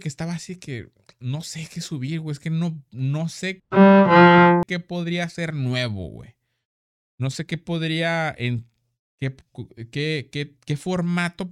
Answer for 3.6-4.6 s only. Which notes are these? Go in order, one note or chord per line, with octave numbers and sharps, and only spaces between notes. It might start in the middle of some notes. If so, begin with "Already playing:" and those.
G3
F3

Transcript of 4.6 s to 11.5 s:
qué podría ser nuevo, güey. No sé qué podría, en qué, qué, qué, qué formato